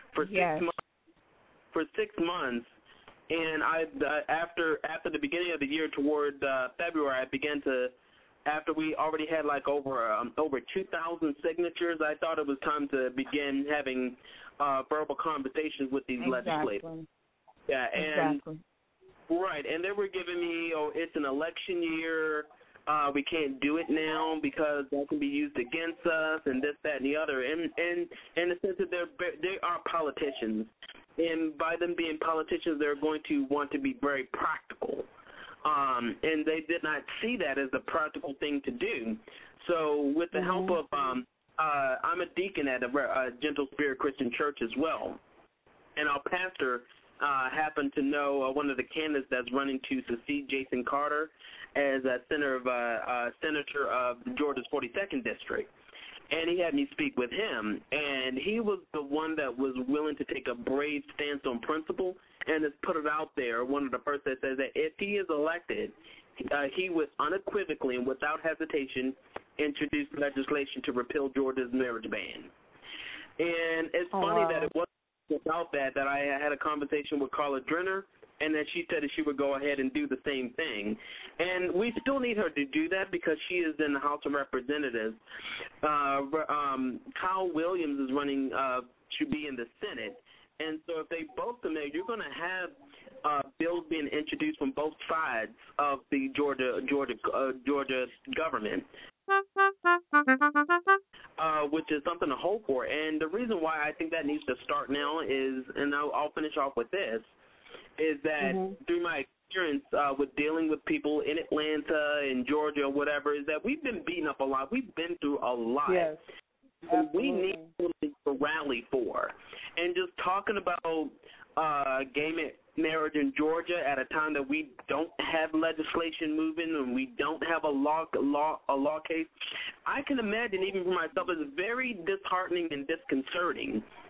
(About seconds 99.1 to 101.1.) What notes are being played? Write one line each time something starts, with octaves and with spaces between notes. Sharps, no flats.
G4
G4
F4
D4
C4
D4
D4
F4
G4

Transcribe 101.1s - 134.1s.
uh, which is something to hope for. And the reason why I think that needs to start now is, and I'll, I'll finish off with this, is that Mhm. through my experience uh, with dealing with people in Atlanta and Georgia or whatever, is that we've been beaten up a lot. We've been through a lot. Yes. And we need something to rally for. And just talking about uh, gay ma- marriage in Georgia at a time that we don't have legislation moving and we don't have a law law a law case, I can imagine even for myself it's very disheartening and disconcerting.